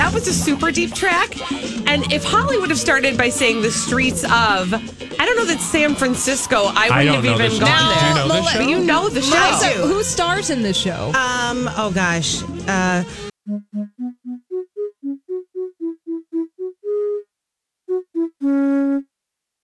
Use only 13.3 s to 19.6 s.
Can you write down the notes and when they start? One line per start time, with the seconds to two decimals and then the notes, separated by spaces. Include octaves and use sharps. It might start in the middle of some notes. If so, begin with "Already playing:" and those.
13.47 G#3
13.73 G#3
13.99 B3
14.25 B3
14.51 F#4
14.77 G#4
15.03 C#4
15.29 F#4
15.55 F#4
15.81 E4
16.07 E4
16.33 E4
16.59 F#4
16.84 G#4
17.89 F#4
18.15 E4
18.42 C#4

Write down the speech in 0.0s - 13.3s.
That was a super deep track. And if Holly would have started by saying the streets of, I don't know that San Francisco, I wouldn't don't have know even this gone show. there. Do you know this show? You know the show. Melissa, do. who stars in this show? Um. Oh gosh. Uh.